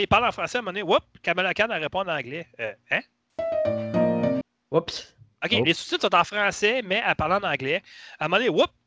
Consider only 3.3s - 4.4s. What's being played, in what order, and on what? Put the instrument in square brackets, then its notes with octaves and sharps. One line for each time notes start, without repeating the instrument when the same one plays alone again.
[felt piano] E5
D#5
A2 D5
F3 A#3 D#5
C3 D5